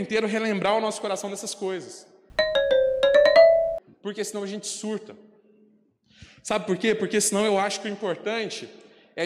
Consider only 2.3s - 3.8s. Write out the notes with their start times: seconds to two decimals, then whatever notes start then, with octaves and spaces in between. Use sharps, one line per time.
2.39 D#5
2.55 C#5
2.71 C5
3.03 C#5
3.14 D5
3.26 D#5
3.36 E5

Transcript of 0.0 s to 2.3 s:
inteiro relembrar o nosso coração dessas coisas,